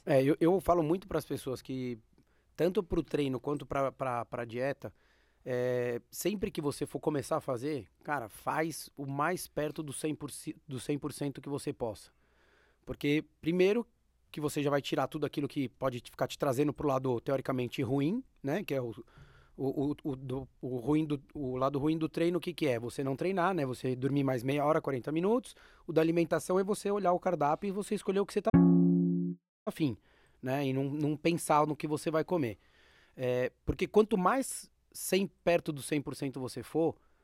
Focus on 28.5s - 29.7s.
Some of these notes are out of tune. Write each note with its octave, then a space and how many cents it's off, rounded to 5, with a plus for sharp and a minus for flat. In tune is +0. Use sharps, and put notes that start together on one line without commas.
F3 +0 C#4 +0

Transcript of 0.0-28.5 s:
É, eu, eu falo muito para as pessoas que, tanto pro treino quanto pra, pra, pra dieta é, sempre que você for começar a fazer, cara, faz o mais perto do 100%, do 100 que você possa. Porque, primeiro, que você já vai tirar tudo aquilo que pode ficar te trazendo para o lado teoricamente ruim, né? Que é o, O, o, o, do, o, ruim do, o lado ruim do treino, o que, que é? Você não treinar, né? Você dormir mais meia hora, 40 minutos. O da alimentação é você olhar o cardápio e você escolher o que você tá